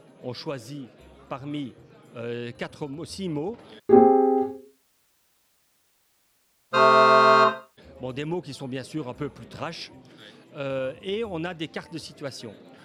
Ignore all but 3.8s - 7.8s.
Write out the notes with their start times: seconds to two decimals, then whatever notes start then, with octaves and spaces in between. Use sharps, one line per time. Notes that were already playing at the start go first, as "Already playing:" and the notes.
3.89 C4 G4 G#4
6.73 C3 A3 C5 D#6 F6